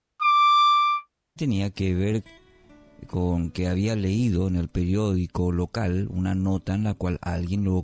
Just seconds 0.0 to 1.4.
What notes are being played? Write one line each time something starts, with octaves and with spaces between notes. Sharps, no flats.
D6